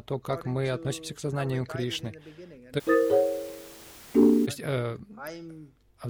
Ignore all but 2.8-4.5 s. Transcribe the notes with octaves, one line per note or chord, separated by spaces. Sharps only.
E4 A#4 C5 D#6 A6
G#4 C#5 F#5
A#3 C4 D4 F#4 G4 A4